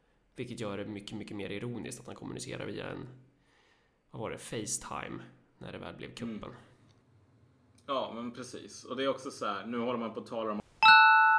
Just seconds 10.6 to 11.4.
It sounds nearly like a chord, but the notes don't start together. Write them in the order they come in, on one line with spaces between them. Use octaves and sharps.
A5 E6 F#6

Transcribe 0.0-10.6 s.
Vilket gör det mycket, mycket mer ironiskt att han kommunicerar via en... Vad var det? Facetime. När det väl blev kuppen. Ja, men precis. Och det är också så här, nu håller man på att tala om